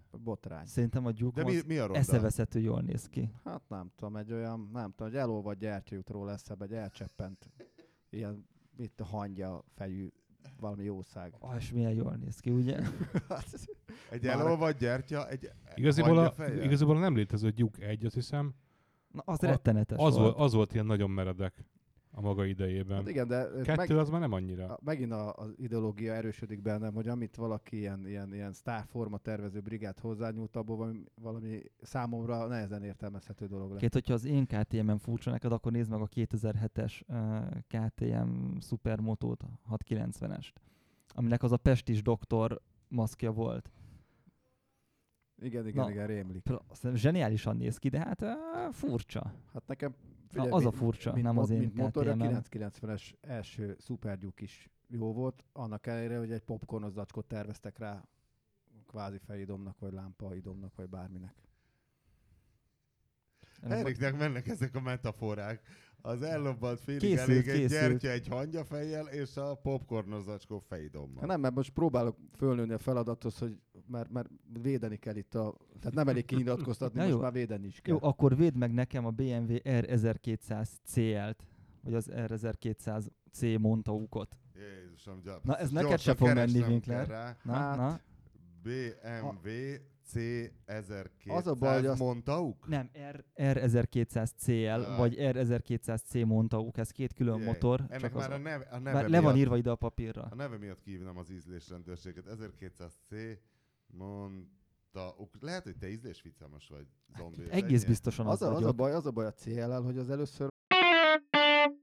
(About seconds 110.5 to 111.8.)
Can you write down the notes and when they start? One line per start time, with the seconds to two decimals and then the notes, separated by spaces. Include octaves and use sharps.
110.72 F#4
110.82 F4
110.92 E4
111.03 D#4
111.34 D4